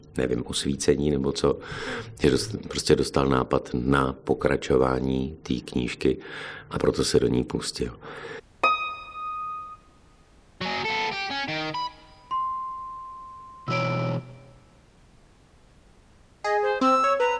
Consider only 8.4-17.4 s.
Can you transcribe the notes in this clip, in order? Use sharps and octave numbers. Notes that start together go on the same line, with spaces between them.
D#6
F#3 G#4
B3 A4
G4
C#4
D#3
B5
C6
B2 E3 C#5 E6 D7
G#4 D#5
C5
C4 E6
C#5
B4 A#5